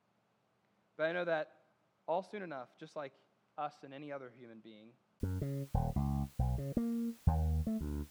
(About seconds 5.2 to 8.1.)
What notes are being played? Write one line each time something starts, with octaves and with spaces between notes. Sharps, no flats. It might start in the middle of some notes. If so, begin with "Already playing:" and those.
F#2
C#3
D#1
C#2
B1
C#3
A#3
D#2
A3
D2